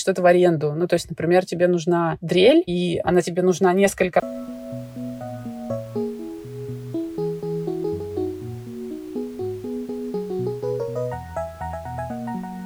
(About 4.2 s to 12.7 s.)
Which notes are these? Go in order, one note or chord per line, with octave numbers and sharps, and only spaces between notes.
B3 C#5 E5
B3
B2
B3
A#2 D#5 F#5
A#3
A#2 C#5 E5
A#3 G#4
E4
B2
B2
E4
E3 G#4
E3 G#4
E4 F#4
G#4
F#2
G#4
D#4 F#4
A#2
A#3
D#4
B3 G#4
G#2 F#4
B3 G#4
B3 G#4
F#3 G#4
F#4
B2
G#4
B2 G#4 B4
A#4 C#5
B2
B4 D#5
E2 F#5 A#5
E2 E5 G#5
E2 F#5 A#5
E5 G#5
B2 F#5 A#5
E5 G#5
A#3 D#5 F#5
F#5 A#5
F#3
F#5 A#5